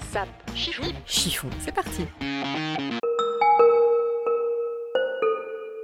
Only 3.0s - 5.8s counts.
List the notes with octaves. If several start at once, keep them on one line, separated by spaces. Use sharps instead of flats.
A#4
E6
G#5
A#4
A#4
C5
A4